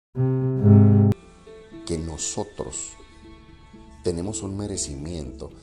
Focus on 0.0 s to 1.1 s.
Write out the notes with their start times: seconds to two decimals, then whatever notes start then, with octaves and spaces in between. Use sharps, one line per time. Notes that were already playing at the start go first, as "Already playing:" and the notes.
0.16 C3
0.58 G#2 C3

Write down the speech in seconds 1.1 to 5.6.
que nosotros tenemos un merecimiento